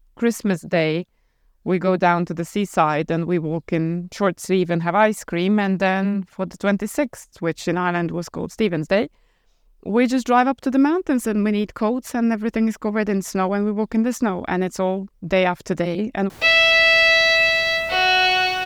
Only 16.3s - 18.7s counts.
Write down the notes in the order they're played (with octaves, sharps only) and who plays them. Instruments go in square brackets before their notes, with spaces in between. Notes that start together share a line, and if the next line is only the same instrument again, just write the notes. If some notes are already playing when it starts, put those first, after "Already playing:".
[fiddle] E5
F#4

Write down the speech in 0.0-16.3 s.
Christmas day, we go down to the seaside and we walk in short sleeve and have ice cream. And then for the 26th, which in Ireland was called Stephen's Day, we just drive up to the mountains and we need coats and everything is covered in snow and we walk in the snow and it's all day after day and